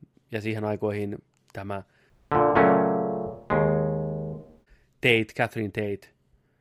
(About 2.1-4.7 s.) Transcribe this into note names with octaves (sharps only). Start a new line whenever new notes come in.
A#2 D3
A#2 C#3 F#3 A3 A#3 C#4
D#2 G#3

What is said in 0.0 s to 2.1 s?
ja siihen aikoihin tämä